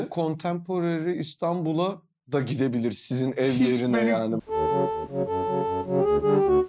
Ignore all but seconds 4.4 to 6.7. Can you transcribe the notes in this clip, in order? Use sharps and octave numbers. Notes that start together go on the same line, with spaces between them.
D#2 A4
C#3 F#3
D#2
C#3 F#3
F#2 A4
C#3 F#3
F#2
C#3 F#3
G4
D2 G#4
D3 G3 G#4
G4
D2
F#4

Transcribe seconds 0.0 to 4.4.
Bu contemporary İstanbul'a da gidebilir sizin ev hiç yerine benim, yani.